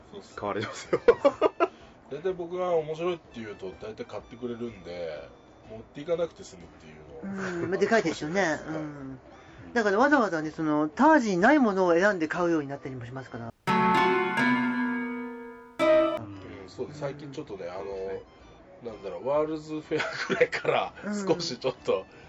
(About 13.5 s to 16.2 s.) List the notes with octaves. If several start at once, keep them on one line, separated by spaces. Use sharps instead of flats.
F#3 A3
F4 F#4
A#3 B3
E4 D5 D#5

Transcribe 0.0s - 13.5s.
買われてますよ。大体僕が面白いって言うと大体買ってくれるんで持っていかなくて済むっていうのうん、まあでかいですよね。うん。だからわざわざね、その、タージにないものを選んで買うようになったりもしますから。